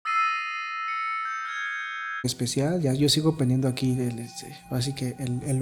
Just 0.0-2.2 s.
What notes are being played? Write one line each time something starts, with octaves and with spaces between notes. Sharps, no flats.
D#6 E6 A6 A#6 C7 D#7
C#7
G6
F6 G6 G#6